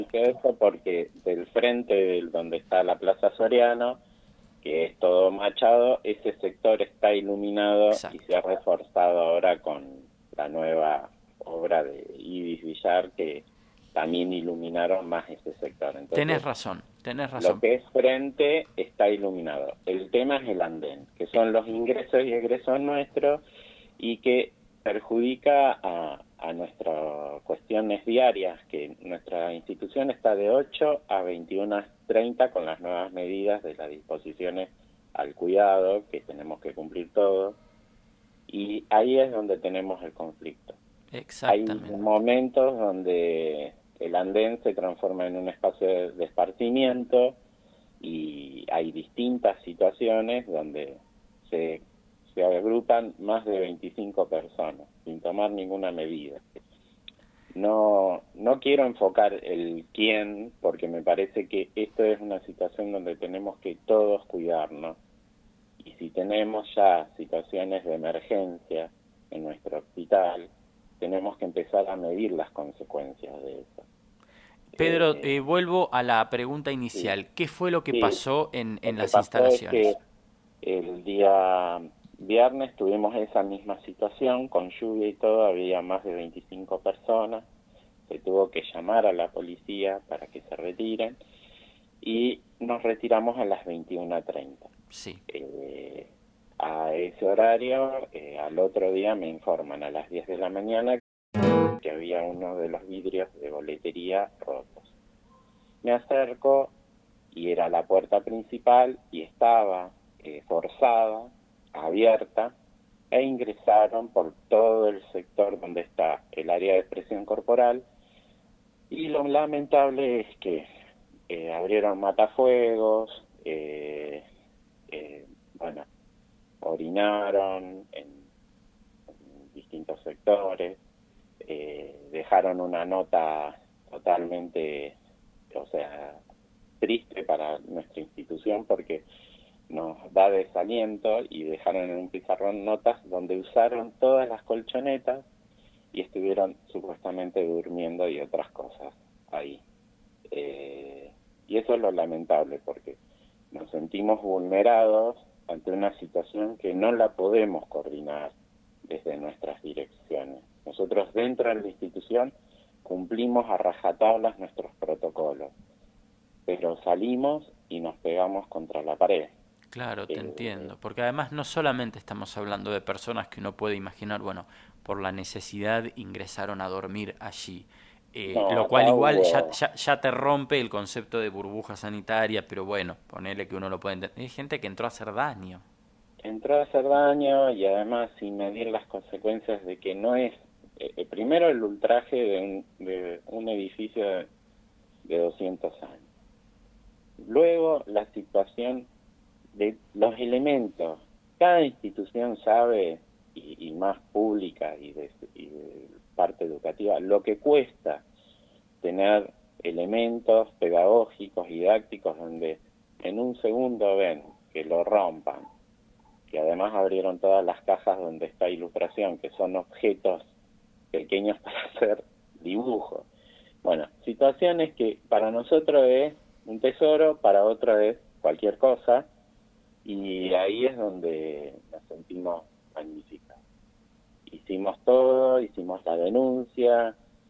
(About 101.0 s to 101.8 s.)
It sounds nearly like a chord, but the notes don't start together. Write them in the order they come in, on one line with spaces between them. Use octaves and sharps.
G#2 G3 E3 A#3